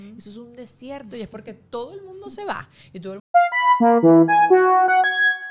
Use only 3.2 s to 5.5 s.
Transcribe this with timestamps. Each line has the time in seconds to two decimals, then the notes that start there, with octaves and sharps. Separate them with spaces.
3.34 F5
3.52 B5
3.80 A#3
4.03 E3
4.28 G#5
4.50 F#4
4.88 F#5
5.04 G#6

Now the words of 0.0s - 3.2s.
eso es un desierto, y es porque todo el mundo se va y todo el